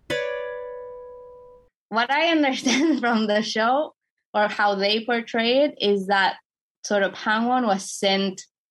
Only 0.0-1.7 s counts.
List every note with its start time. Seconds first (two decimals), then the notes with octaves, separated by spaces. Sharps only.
0.10 B4 C#5 D5